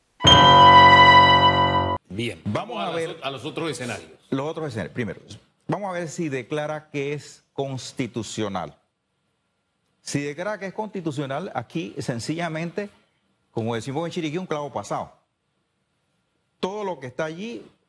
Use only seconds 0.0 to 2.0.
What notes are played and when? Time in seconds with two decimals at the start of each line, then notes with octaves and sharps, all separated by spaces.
0.24 F#1 B5 G7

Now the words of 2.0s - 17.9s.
Bien. Vamos, a, ver a los otros escenarios. Los otros escenarios. Primero, vamos a ver si declara que es constitucional. Si declara que es constitucional, aquí sencillamente, como decimos en Chiriquí, un clavo pasado. Todo lo que está allí